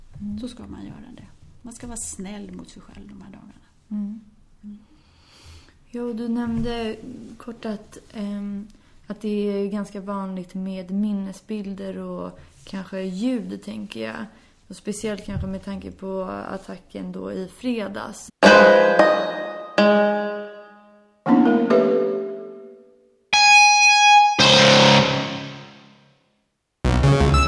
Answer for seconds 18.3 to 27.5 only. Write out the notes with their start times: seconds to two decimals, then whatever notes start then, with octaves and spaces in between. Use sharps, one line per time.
18.43 F3 G#3 C#4 B4 C5
18.99 D#5
19.78 G#3
21.26 F3 A#3 B3 C#4 D4 E4
21.46 A3 A#4
21.70 G4 A4 B4 C#5 E5
23.34 G#5
24.40 C#2 C5
26.85 B1
27.03 C#3
27.20 C#2
27.34 E6